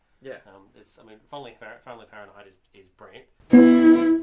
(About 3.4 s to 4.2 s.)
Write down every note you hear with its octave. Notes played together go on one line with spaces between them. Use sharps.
B3 E4